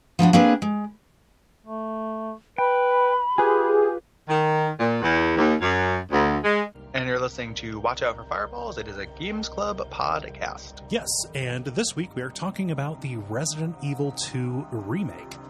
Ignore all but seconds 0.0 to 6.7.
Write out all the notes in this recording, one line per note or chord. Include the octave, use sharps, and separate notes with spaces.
F3 B3 D4 F#4
A#3 C4 D4 G#4 B4
G#3
A3
B4 G5 B5
F4 G4 G#4 B4
D#3
A#2
E2
D#2
F#2
D2
G#3